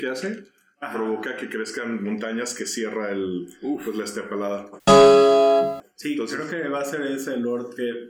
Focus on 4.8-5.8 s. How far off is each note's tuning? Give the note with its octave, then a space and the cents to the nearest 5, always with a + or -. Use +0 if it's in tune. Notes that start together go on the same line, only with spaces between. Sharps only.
C#4 +0 E4 +30 G#4 +0